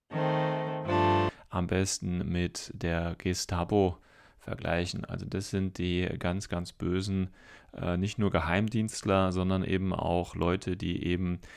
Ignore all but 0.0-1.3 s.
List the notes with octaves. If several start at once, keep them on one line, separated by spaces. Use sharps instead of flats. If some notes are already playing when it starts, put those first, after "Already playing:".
D#3 A3 C4
G2 F3 A3 D4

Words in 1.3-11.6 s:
am besten mit der Gestapo vergleichen. Also das sind die ganz, ganz bösen, äh, nicht nur Geheimdienstler, sondern eben auch Leute, die eben